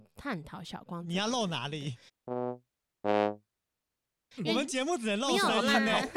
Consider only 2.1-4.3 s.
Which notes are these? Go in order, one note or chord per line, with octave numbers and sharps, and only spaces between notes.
B2
G#2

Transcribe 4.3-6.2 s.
我们节目只能露声音呢，